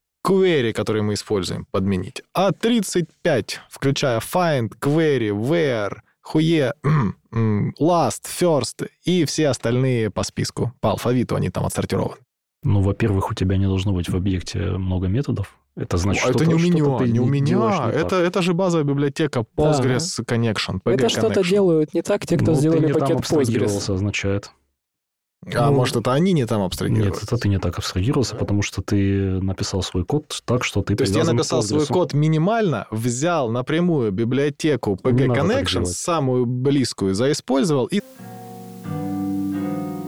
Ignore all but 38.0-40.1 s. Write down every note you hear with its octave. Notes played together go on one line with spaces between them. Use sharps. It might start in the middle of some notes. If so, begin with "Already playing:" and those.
Already playing: C4
A#2 F#3 A#3
G2 D#3 G3 B3 D4
F3 G#3 B3 D#4 F#4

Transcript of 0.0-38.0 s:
query, который мы используем, подменить, а 35, включая find, query, where, м, last, first и все остальные по списку. По алфавиту они там отсортированы. Ну, во-первых, у тебя не должно быть в объекте много методов. Это значит, А это что-то- не у меня, ты не у меня. не Это, так. это же базовая библиотека Postgres Connection. PG Это что-то делают не так те, кто Ну, сделали ты не там пакет Postgres. означает. А Ну, может, это они не там Нет, абстрагировались? это ты не так абстрагировался, потому что ты написал свой код так, что ты То есть я написал свой код минимально, взял напрямую библиотеку PG Connection, самую близкую, заиспользовал, и